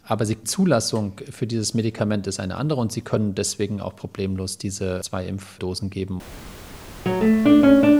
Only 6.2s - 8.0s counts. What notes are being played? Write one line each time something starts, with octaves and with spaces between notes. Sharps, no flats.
F#3
A3
D4
C#4
D4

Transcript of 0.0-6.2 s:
Aber die Zulassung für dieses Medikament ist eine andere und sie können deswegen auch problemlos diese zwei Impfdosen geben.